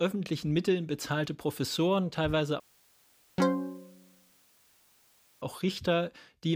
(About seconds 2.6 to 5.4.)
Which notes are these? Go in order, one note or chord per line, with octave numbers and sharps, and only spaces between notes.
F#3 C#4 C5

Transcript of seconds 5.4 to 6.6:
auch Richter, die